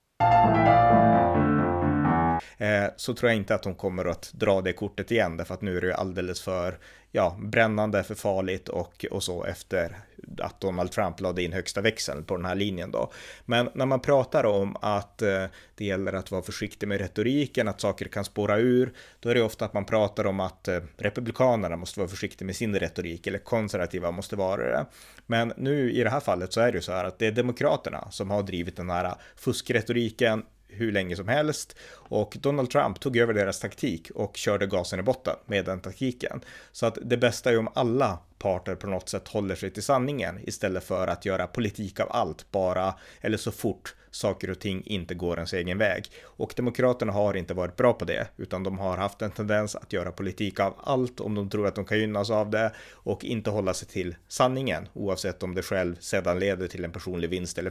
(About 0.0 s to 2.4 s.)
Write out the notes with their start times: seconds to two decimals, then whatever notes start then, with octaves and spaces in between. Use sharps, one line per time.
0.20 A#1 F5 A5
0.31 F5 A5
0.43 A2 E3 A3
0.54 E5 G5
0.66 A#1 D5 F5
0.89 A2 E3 A3
1.13 F2
1.34 D3 A3
1.58 F2
1.82 D3 A3
2.05 E2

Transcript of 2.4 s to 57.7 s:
Eh, så tror jag inte att hon kommer att dra det kortet igen därför att nu är det ju alldeles för ja, brännande för farligt och, och så efter att Donald Trump lade in högsta växeln på den här linjen då. Men när man pratar om att eh, det gäller att vara försiktig med retoriken, att saker kan spåra ur, då är det ofta att man pratar om att eh, republikanerna måste vara försiktiga med sin retorik eller konservativa måste vara det. Men nu i det här fallet så är det ju så här att det är demokraterna som har drivit den här fuskretoriken hur länge som helst och Donald Trump tog över deras taktik och körde gasen i botten med den taktiken. Så att det bästa är om alla parter på något sätt håller sig till sanningen istället för att göra politik av allt bara eller så fort saker och ting inte går ens egen väg. Och Demokraterna har inte varit bra på det, utan de har haft en tendens att göra politik av allt om de tror att de kan gynnas av det och inte hålla sig till sanningen, oavsett om det själv sedan leder till en personlig vinst eller